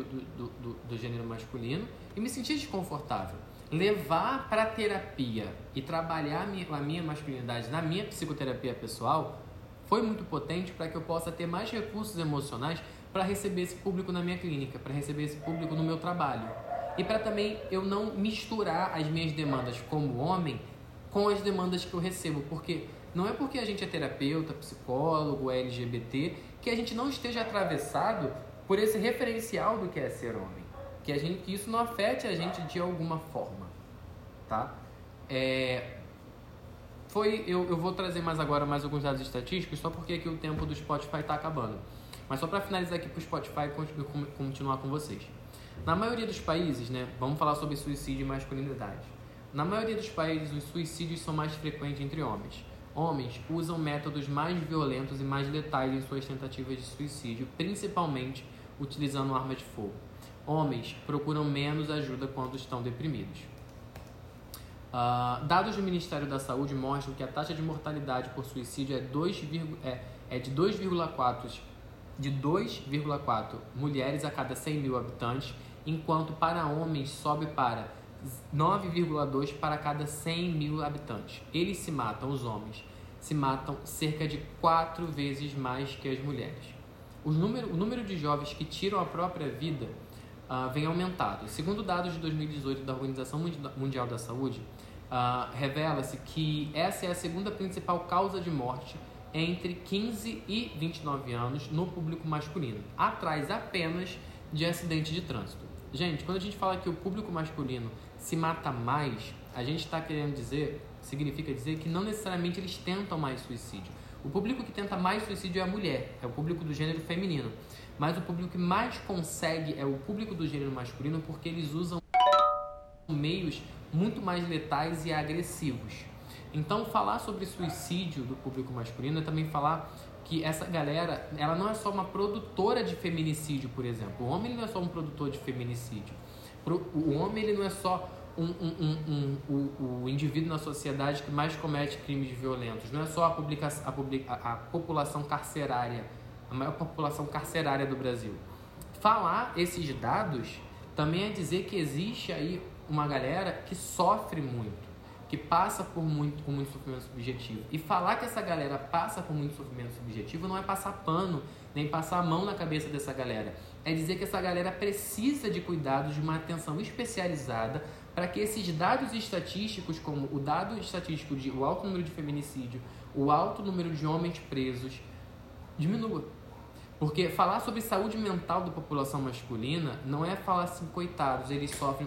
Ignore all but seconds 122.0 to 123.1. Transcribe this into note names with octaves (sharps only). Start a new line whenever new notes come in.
F#5
B5
D5
E6
D#6